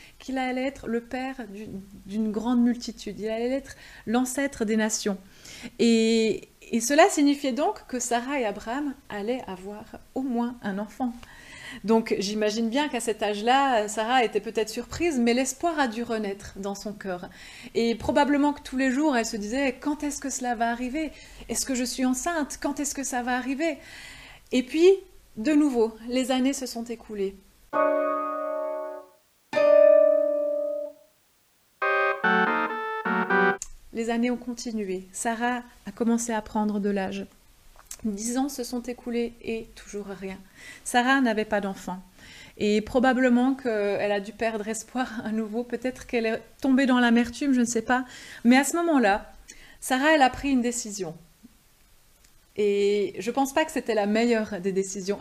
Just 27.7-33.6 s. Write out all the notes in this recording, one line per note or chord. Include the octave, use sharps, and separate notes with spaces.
D4 F#4 C#5 D#5
D4 D#4 D5 D#5
G4 C5 C#5 D#5
F#3 A3 A4 F#5 G5
A#3 D#4 A4 C5
A4
F#3 A3 A#3
F#3 G3 B3 G4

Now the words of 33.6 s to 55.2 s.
Les années ont continué. Sarah a commencé à prendre de l'âge. Dix ans se sont écoulés et toujours rien. Sarah n'avait pas d'enfant. Et probablement qu'elle a dû perdre espoir à nouveau. Peut-être qu'elle est tombée dans l'amertume, je ne sais pas. Mais à ce moment-là, Sarah, elle a pris une décision. Et je pense pas que c'était la meilleure des décisions.